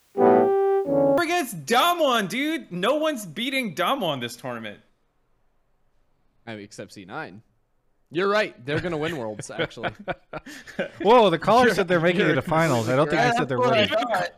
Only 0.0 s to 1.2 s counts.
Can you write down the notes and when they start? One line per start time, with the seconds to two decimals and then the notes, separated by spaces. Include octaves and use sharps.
0.16 B1 A2 G3 B3 G4
0.86 E2 D3 C#4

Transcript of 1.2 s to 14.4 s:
were against Damwon, dude. No one's beating Damwon this tournament. I mean, except C9. You're right. They're gonna win worlds. Actually, Whoa, the caller said they're making it you're- to finals. I don't think you're they said they're That's what I winning.